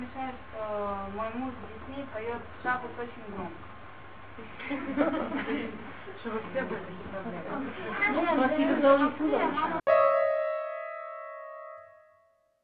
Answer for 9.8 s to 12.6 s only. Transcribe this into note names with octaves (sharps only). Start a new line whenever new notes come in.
C#5 D#5 E5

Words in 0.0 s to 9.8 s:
мешает, что мой муж в Дисней поет шабус очень громко. Чтобы все были в мама